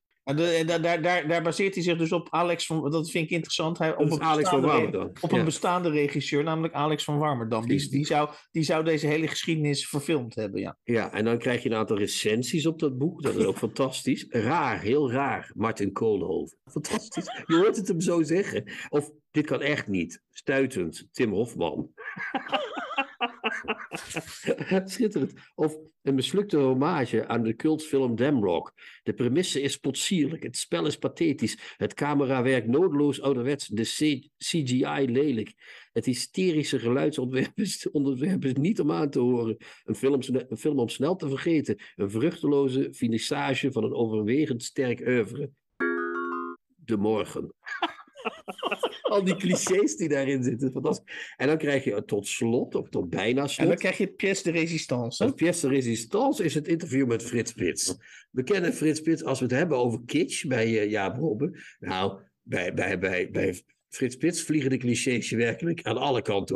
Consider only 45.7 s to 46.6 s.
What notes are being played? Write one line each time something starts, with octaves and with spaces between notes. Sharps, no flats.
C4 F4 G#4 F6 G#6
D#6 F#6
C#6 F6
F6
C6 D#6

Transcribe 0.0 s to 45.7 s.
Daar, daar, daar baseert hij zich dus op Alex van. Dat vind ik interessant. Hij, op, een Alex van Warmerdam. Op een ja. bestaande regisseur, namelijk Alex van Warmerdam. Die, die, zou, die zou deze hele geschiedenis verfilmd hebben. Ja. ja, en dan krijg je een aantal recensies op dat boek. Dat is ook fantastisch. Raar, heel raar. Martin Koolhoven. Fantastisch. Je hoort het hem zo zeggen. Of dit kan echt niet. Stuitend. Tim Hofman. Schitterend. Of een mislukte hommage aan de cultfilm Damrock. De premisse is potsierlijk, het spel is pathetisch, het camerawerk nodeloos ouderwets, de CGI lelijk. Het hysterische geluidsontwerp is, niet om aan te horen. Een film, een film om snel te vergeten. Een vruchteloze finissage van een overwegend sterk oeuvre.